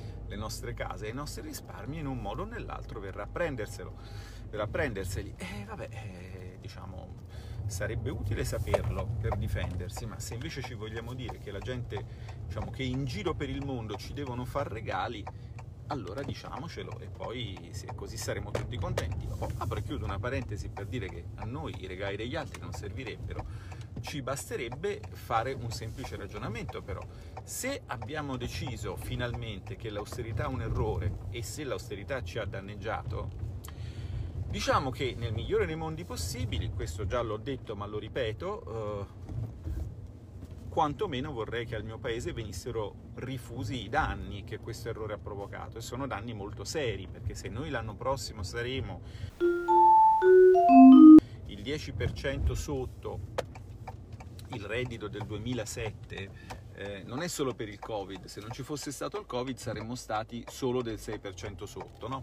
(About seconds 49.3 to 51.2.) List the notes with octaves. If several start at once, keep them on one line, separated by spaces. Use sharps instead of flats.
F4
A5
F#4
F5
C4
D#4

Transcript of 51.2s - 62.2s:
il 10% sotto il reddito del 2007 eh, non è solo per il Covid, se non ci fosse stato il Covid saremmo stati solo del 6% sotto, no?